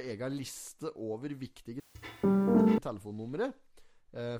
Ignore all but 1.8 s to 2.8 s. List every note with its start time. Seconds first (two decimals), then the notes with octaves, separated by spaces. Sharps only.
2.23 G3
2.47 A#3
2.55 A3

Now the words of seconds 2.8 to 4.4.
telefonnumre. Eh,